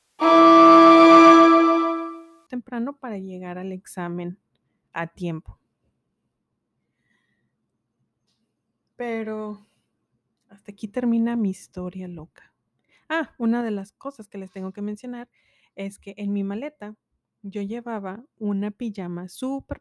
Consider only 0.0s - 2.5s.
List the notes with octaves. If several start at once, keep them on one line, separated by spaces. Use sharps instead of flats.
E4 D6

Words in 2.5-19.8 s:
temprano para llegar al examen a tiempo. Pero hasta aquí termina mi historia loca. Ah, una de las cosas que les tengo que mencionar es que en mi maleta yo llevaba una pijama súper